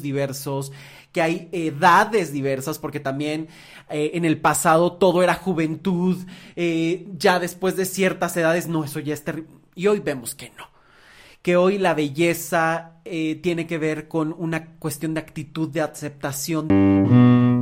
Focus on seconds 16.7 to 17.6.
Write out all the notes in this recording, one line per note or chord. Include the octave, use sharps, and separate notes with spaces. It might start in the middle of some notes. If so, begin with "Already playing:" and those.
Already playing: G2
B2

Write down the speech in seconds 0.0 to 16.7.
diversos, que hay edades diversas, porque también eh, en el pasado todo era juventud, eh, ya después de ciertas edades, no, eso ya es terrible. Y hoy vemos que no. Que hoy la belleza eh, tiene que ver con una cuestión de actitud, de aceptación,